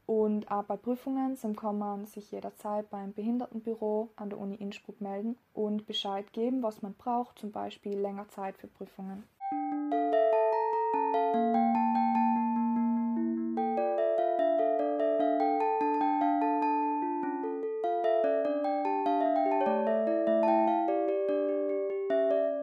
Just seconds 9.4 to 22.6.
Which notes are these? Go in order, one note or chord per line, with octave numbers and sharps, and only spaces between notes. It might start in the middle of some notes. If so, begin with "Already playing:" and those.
Already playing: G5
D4
D4
A4 F5
A4 E5
A4 A5
A4 A#5
A4 A#5
C#4 A5
A4 F5
A#3 F5
A#3 G5
A#3 A5
A#3 G5
A#3 A5
A#3
A#3
A#3
A#3
E4
A#3
A4 G5
F4 D5
A4 E5
F4 F5
D4 E5
A4 F5
D4 D5
A4 E5
D4 F5
A4 G5
A4 A5
D4 A5
A5
D4 G5
D4 F5
A4 A5
D4 A5
D4
F4
C#4
A4
A4
F4 F5
A4 E5
C#4 D5
D4 D5
D4 G5
G4 A5
D4 F5
E5
D4
G5
G4
A5
C#5
A3 D5
A4 E5
E4 D5
A3 E5
A5
E4 G5
E4 F5
G4 D5
G4 D5
D4 D5
G4
G4
G4
C#4 E5
C#4 D5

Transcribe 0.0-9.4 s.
Und auch bei Prüfungen kann man sich jederzeit beim Behindertenbüro an der Uni Innsbruck melden und Bescheid geben, was man braucht, zum Beispiel länger Zeit für Prüfungen.